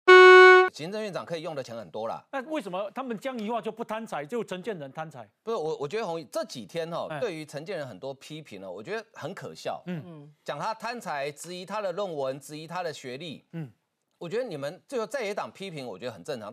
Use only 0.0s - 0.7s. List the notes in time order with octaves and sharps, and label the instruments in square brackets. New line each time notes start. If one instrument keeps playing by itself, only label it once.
[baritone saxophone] F#4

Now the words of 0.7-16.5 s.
行政院长可以用的钱很多啦。那为什么他们江宜桦就不贪财，就陈建仁贪财？不是我，我觉得洪这几天哈，对于陈建仁很多批评呢，我觉得很可笑。嗯嗯，讲他贪财，质疑他的论文，质疑他的学历。嗯，我觉得你们最后在野党批评，我觉得很正常。